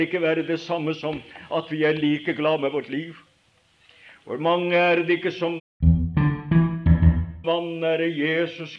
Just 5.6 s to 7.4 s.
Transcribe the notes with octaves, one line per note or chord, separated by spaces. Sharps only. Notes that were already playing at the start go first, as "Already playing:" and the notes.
E2
D3
E3
E2
E2